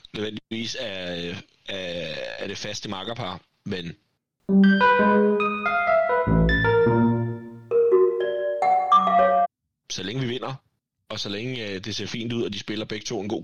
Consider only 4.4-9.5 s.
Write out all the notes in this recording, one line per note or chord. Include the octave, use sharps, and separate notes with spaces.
G3
G6
B4
G#3
D#6
F5
E5
B4
A1
A6
A#4
A#2
A#4
F#4
D5
F#5
D6
F5
C#5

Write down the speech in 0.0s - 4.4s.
nødvendigvis er, er, er det faste makkerpar. Men